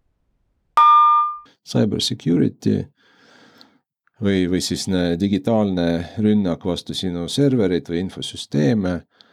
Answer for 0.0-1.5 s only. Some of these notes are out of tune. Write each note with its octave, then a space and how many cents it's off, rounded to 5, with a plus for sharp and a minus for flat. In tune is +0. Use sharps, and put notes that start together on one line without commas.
A#5 +0 D6 +40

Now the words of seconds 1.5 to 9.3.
cyber security või, või siis digitaalne rünnak vastu sinu serverit või infosüsteeme.